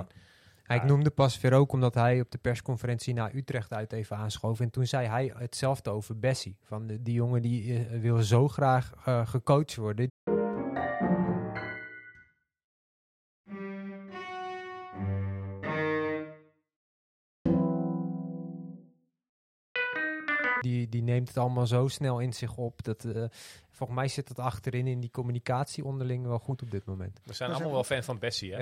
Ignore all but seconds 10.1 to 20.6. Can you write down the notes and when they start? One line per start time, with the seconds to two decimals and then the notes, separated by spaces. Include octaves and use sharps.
10.27 G#3 D4 F4 A#4
10.56 C3 C#4
10.76 D5 F5 F#5 A#6
11.00 C2 F#2 B2 D3 F3 F#3
11.25 B1 A2
11.55 F#6 B6 C7
13.48 G3
14.12 F#4
14.93 G2
15.64 D#3
17.46 E3 F#3 B3 C4 E4
19.76 B4
19.96 D#4
20.28 D4
20.44 B3